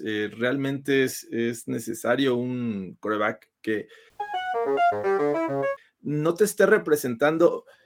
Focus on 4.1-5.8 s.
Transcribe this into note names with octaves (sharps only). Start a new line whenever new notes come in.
G#5
F#5
A#3
C#3
F5
G#2
G3
D3
E4
C#3
C#5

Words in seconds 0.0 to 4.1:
Eh, ¿Realmente es, necesario un coreback que